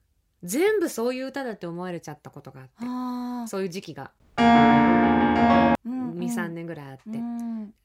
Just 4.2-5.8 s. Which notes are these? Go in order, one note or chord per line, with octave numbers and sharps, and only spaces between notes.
E2 A#3
D3
D3
F3
E2
E2
G1 A#3
E3 C#4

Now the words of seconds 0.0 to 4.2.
全部そういう歌だって思われちゃったことがあって。そういう時期が。